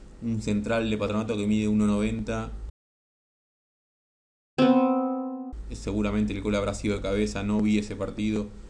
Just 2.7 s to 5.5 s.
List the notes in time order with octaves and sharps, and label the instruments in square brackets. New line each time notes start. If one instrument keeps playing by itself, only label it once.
[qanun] B3 C4